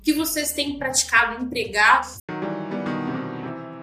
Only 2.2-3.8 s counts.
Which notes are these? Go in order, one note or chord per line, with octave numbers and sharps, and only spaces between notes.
D#3 F#3
E3 G3
G3 B3
B2 D#3
C3
B2 D#3
C3 E3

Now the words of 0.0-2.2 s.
que vocês têm praticado empregar